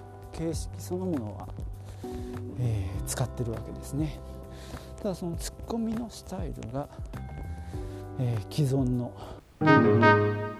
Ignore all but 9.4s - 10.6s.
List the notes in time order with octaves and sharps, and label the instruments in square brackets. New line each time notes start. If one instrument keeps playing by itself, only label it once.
[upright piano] D#3
[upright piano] C#3 [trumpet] D#4
[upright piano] A#2
G#2
A#2
[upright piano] G#2 [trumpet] D#4